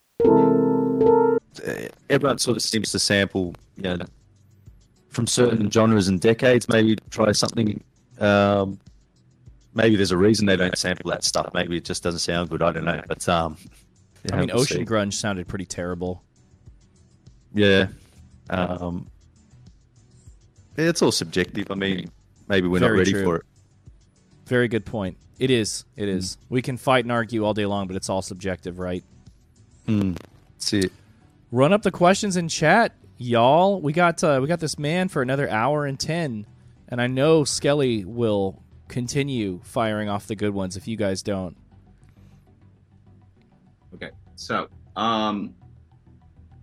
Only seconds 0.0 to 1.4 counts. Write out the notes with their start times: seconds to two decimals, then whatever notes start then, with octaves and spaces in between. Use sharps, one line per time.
0.20 A#4
0.25 C3 E3 G#3 C4 A4
1.01 A4
1.06 A#4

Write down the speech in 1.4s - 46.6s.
everyone sort of seems to sample, you know, from certain genres and decades. Maybe try something. Um, maybe there's a reason they don't sample that stuff. Maybe it just doesn't sound good. I don't know. But um, yeah, I mean, we'll Ocean see. Grunge sounded pretty terrible. Yeah, um, yeah, it's all subjective. I mean, maybe we're Very not ready true. for it. Very good point. It is. It is. We can fight and argue all day long, but it's all subjective, right? Mm, that's it. Run up the questions in chat, y'all. We got uh, we got this man for another hour and ten, and I know Skelly will continue firing off the good ones if you guys don't. Okay, so um,